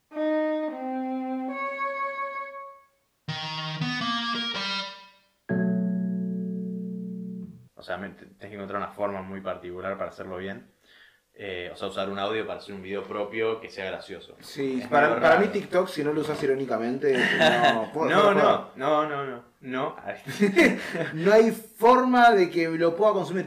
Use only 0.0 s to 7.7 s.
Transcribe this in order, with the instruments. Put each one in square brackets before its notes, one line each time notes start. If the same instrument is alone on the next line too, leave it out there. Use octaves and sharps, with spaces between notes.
[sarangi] D#4
C4
C#5
[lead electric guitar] D#3
B3
A#3
A#4
D5 B5
[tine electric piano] B2 F#3 A3 A4 G#6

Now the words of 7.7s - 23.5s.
O sea, tenés que encontrar una forma muy particular para hacerlo bien. Eh, o sea, usar un audio para hacer un video propio que sea gracioso. Sí, Es para, para mí TikTok, si no lo usas irónicamente, no, puedo- No, puedo. no, no, no, no, no. No hay forma de que lo pueda consumir.